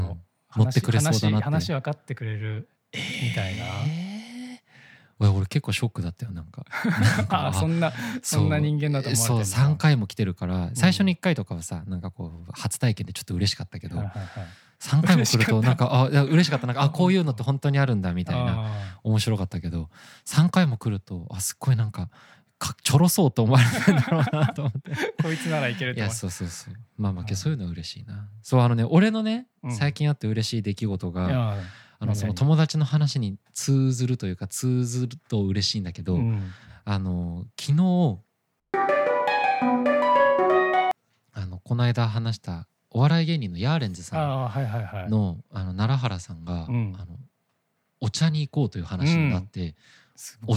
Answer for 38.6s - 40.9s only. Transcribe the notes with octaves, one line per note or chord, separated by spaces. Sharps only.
G4
D5
B4
G#5
G5
B3
D5
B5
C#5
F#4
D#5
F#5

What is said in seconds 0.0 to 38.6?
の、乗ってくれそうだなって。話話分かってくれるみたいな、えー、俺俺結構ショックだったよなんか。ああ そんなそんな人間だと思われてそうる3回も来てるから最初に1回とかはさなんかこう初体験でちょっと嬉しかったけど、はいはいはい。3回も来るとなんかあいや嬉しかった。なんかあうんこういうのって本当にあるんだみたいなあ面白かったけど 3回も来るとあすっごいなんか かちょろそうと思われてるんだろうなと思って。あ こいつならいけるいやと思うそうそうそう。まあまあはい。そういうのは嬉しいな。そうあのね俺のねうん。最近あって嬉しい出来事が、あのその友達の話に通ずるというか通ずると嬉しいんだけど、うん。あの昨日